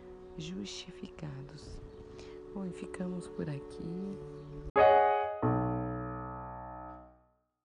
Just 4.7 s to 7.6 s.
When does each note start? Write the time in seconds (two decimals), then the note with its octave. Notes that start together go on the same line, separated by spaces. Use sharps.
4.76 G#4 C#5 D#5 F#5
5.43 B1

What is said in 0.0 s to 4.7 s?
justificados. Bom, e ficamos por aqui.